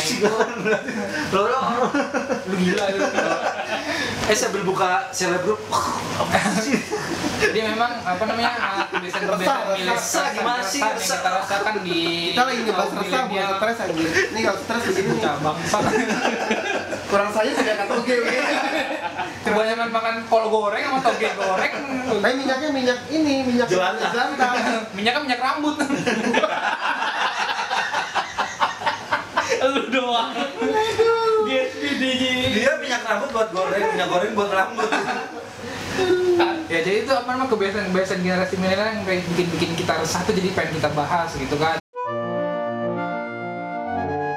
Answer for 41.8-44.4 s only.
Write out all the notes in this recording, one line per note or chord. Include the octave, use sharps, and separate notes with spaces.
B4
A#2 D5
F3
D4
A#3
A#2
F3
D4 F5
A#3
A#2
F3
D4
A#3
F#2 F#5
G#5
D3
G#5
G#5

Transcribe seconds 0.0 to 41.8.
itu Lo lo lu gila gitu. Eh sambil buka selebgram? Jadi memang apa namanya eh, kebiasaan-kebiasaan Resah, milenial resah, gimana sih, yang resah? kita rasakan di Kita lagi ngebahas resah bukan stres anjir. Ini kalau stres. Bocah bangsa Kurang saya sudah kata oke oke. kebanyakan makan kol goreng sama toge goreng Tapi minyaknya minyak ini, minyak jelantah. minyaknya minyak rambut Lu doang. Rambut buat goreng, minyak goreng buat rambut. ya jadi itu apa namanya kebiasaan-kebiasaan generasi milenial yang kayak bikin-bikin kita resah tuh jadi pengen kita bahas gitu kan.